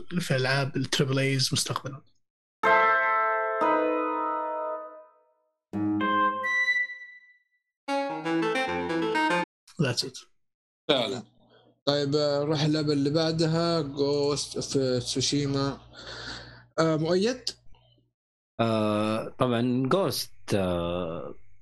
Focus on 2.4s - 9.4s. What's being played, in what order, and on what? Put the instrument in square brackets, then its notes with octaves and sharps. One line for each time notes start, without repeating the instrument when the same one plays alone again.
[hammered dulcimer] A4 C5 E5
D#4 B4
[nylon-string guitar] G#2
[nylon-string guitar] G#3 [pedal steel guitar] C5
[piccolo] B6
[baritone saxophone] C#4
D#3
E3
A3
C4
F2
E3
A3
D#4
F3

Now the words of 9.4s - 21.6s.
that's it فعلا. طيب آه، نروح اللعبة اللي بعدها Ghost of Tsushima مؤيد؟ آه طبعا جوست آه